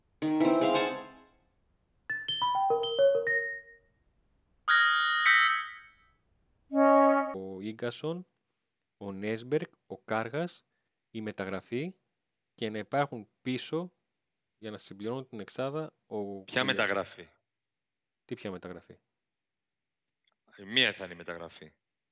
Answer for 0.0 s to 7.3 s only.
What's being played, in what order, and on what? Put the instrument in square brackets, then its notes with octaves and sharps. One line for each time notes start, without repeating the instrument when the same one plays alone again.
[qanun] D#3
E3 C4
G#3 F5 C6
C5 F#5 G#5 A5
[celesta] A6
G7
B5
G5
A#4
G7
C#5
A#4
A#6
[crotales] D#6 F6 F#6 G#6 A#6
E6 G6 A#6 B6 C#7
[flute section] C#4 D#5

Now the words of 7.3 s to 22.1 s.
Ίγκασον, ο Νέσμπερκ, ο Κάργας, η μεταγραφή και να υπάρχουν πίσω για να συμπληρώνουν την εξάδα ο... Ποια μεταγραφή; Τι ποια μεταγραφή; Η Μία θα είναι η μεταγραφή.